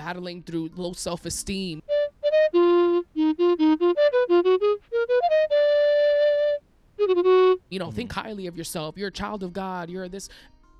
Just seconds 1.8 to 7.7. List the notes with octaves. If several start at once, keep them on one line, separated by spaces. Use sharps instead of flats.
D5
D5
D#5
F4
D#4
F4
D#4
F4
D5
B4
F4
F#4
G#4
A#4
B4
F5
D#5
D5
G#4
F#4
F4
F#4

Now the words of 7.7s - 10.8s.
You know, think highly of yourself. You're a child of God. You're this.